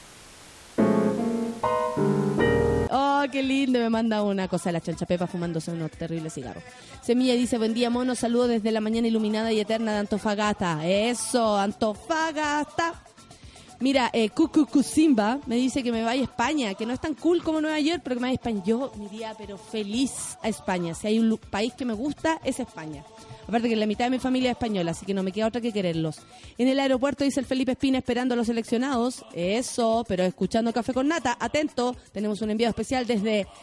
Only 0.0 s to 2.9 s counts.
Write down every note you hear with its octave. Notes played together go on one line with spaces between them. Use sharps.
B2 F3 G#3 A3 C#4
A3 A#3
B4 D#5 A#5 C6
D3 G3 G#3
D#1 C#3 A#4 A#6 F#7